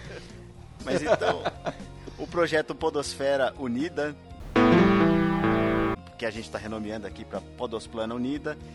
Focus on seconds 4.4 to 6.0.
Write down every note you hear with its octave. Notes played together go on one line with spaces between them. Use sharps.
A2 B3
F3
G3
E3
A2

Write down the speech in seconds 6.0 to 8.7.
que a gente está renomeando aqui para Podosplana Unida,